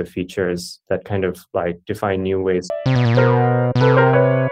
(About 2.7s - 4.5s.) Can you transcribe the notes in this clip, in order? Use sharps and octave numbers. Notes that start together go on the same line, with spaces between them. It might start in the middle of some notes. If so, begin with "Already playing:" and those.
Already playing: D5 E5
C3
B2
A#2
B2 A#4 C5
B2
C3 A4 B4
A#4 C5
B4 C#5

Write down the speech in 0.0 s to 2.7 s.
of features that kind of like define new ways